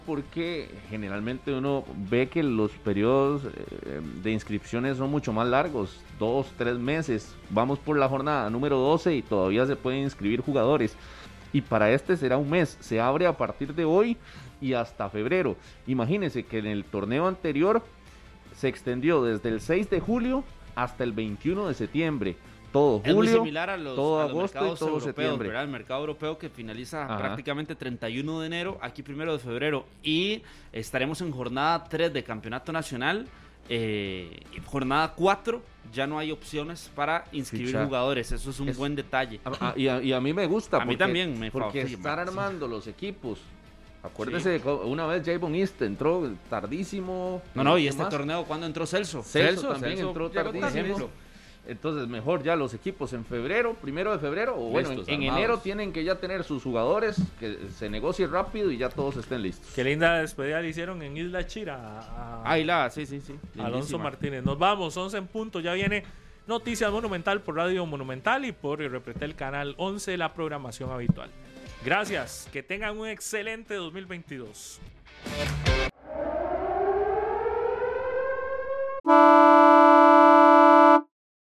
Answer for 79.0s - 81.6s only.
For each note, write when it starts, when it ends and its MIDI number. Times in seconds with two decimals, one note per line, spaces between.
79.07 80.96 62
79.07 80.96 64